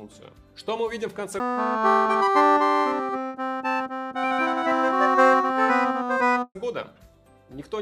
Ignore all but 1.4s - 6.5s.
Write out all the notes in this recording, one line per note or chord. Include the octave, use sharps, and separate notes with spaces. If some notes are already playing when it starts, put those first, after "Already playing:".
Already playing: B3
A3
G4
G4 G5
B5
D4 C6
G4 C6
C4
C4
C4
C4 A5
C4
C4 F#5
G5
F#5
E4 G5
F#5
F#5
C4 E5
C5
F#4
D5
C4 C5
C4
A4
B3 B4
B3
C5
B3 B4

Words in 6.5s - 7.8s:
года? Никто